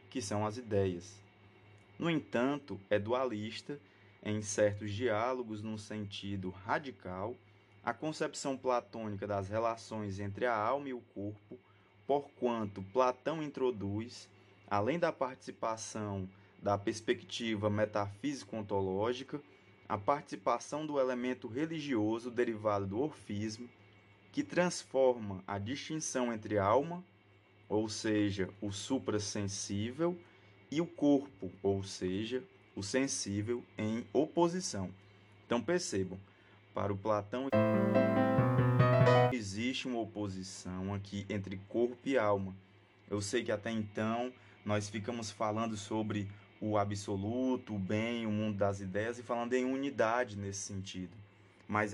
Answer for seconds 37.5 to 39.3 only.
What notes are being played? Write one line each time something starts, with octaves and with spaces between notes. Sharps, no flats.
A2 C5 E5
G3
C4 C5 E5
C4
B2
B2
B2 D#5
E5
B2
B4 D#5
F#5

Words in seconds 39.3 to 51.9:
existe uma oposição aqui entre corpo e alma. Eu sei que até então nós ficamos falando sobre o absoluto, o bem, o mundo das ideias e falando em unidade nesse sentido mas